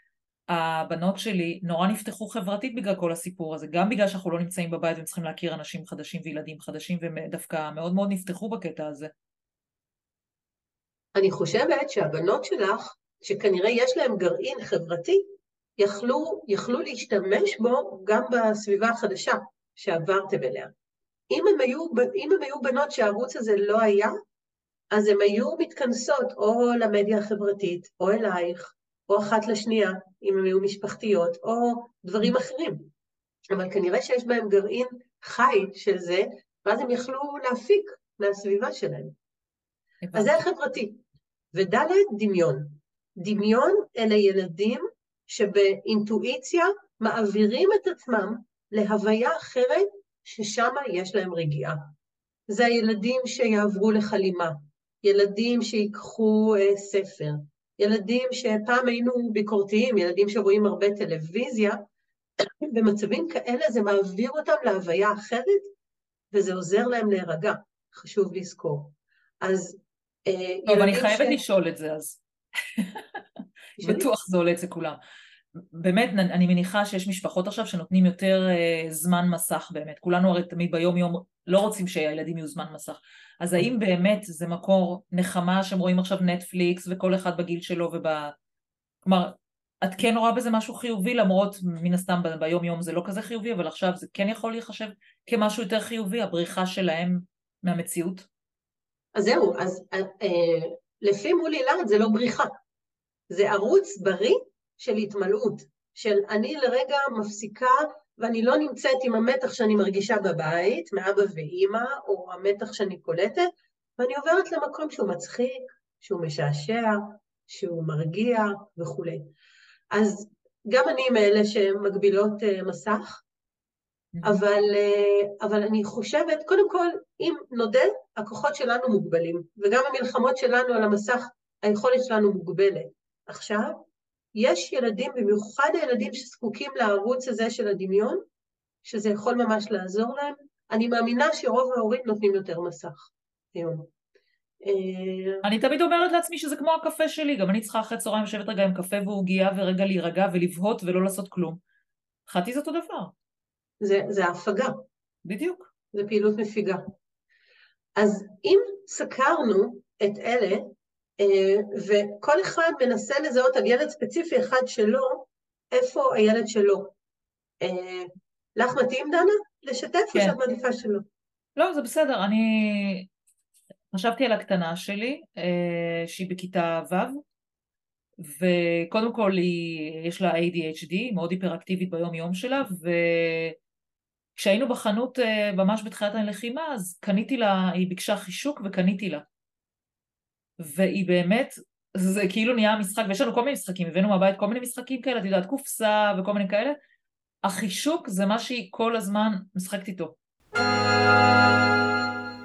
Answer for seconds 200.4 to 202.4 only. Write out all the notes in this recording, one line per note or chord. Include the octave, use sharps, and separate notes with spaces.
G#2 B3 G#4 F6